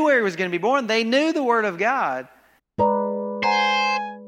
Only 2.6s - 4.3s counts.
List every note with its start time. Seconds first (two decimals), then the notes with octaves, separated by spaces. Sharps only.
2.78 G#3 B4 D5 D#5 A#5
3.43 C5 F#5 G#5 A#5